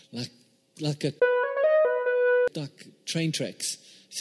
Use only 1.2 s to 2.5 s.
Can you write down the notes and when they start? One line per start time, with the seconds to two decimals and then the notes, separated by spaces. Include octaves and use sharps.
1.22 B4
1.43 C#5
1.57 C#5
1.64 D#5
1.85 B4
2.06 B4